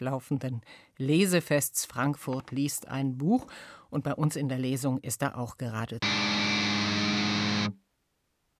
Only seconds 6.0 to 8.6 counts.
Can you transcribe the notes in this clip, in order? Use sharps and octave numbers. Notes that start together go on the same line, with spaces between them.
G#2 D4